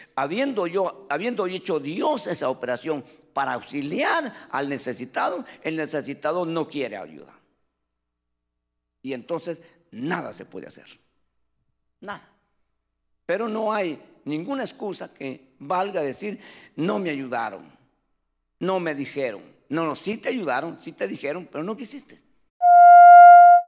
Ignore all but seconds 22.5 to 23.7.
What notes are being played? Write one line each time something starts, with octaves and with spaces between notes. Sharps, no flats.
F5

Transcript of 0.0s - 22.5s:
habiendo yo, habiendo hecho Dios esa operación para auxiliar al necesitado, el necesitado no quiere ayuda. Y entonces nada se puede hacer. Nada. Pero no hay ninguna excusa que valga decir, no me ayudaron, no me dijeron. No, no, sí te ayudaron, sí te dijeron, pero no quisiste.